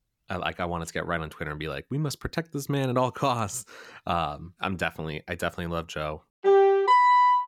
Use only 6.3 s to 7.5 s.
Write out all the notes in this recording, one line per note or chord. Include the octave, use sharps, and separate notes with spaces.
G4
B5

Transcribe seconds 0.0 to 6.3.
I, like I wanted to get right on Twitter and be like, "We must protect this man at all costs." Um, I'm definitely, I definitely love Joe.